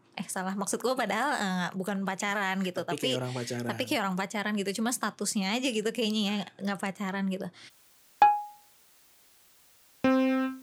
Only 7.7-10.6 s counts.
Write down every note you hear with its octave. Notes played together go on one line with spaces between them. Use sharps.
G#5
C4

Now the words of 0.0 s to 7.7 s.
Eh salah. Maksud gua padahal eh, bukan pacaran gitu, Tapi, tapi kayak orang pacaran. tapi kayak orang pacaran gitu. Cuma statusnya aja gitu kayaknya ya nggak pacaran gitu.